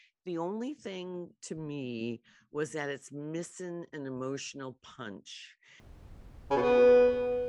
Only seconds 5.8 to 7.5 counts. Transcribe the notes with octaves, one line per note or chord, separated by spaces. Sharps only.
C#3
B2
B3